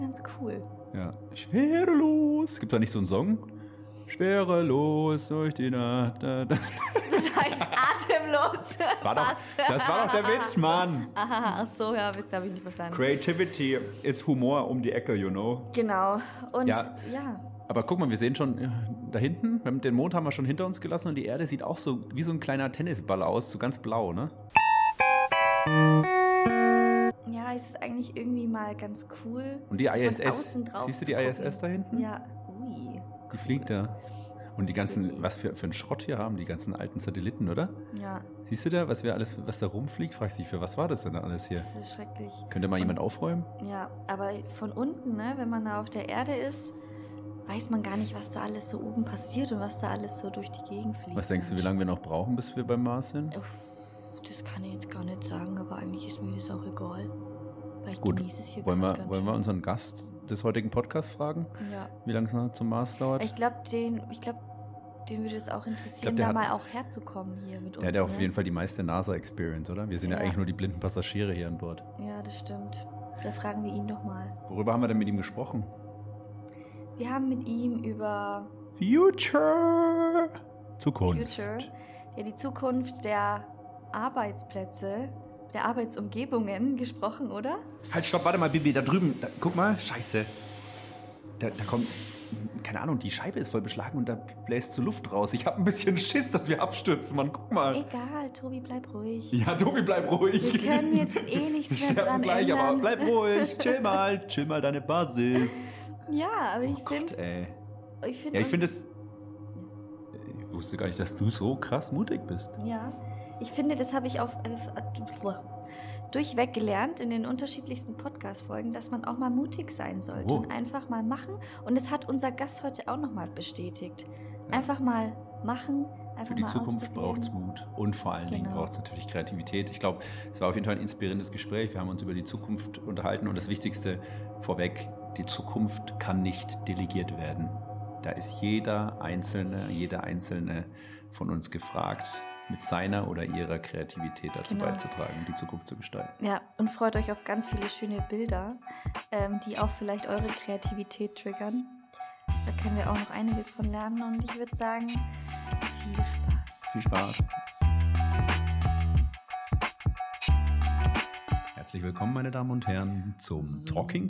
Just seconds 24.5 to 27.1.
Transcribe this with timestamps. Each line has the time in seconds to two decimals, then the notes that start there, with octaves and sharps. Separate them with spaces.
24.56 A5 A#5
25.00 C5 G5 G#5
25.32 C#5 E5 G5 B5
25.66 D#3 D5
26.03 F#4
26.46 A#3 F#4